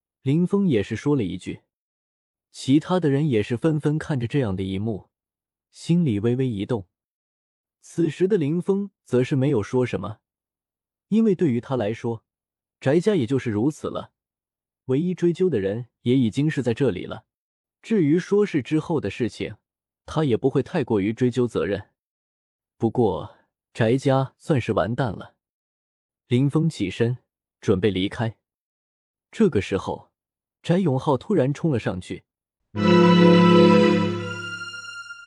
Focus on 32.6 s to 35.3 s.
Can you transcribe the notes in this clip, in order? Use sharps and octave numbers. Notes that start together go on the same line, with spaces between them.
G#2 F3 B4 B5 E6
F6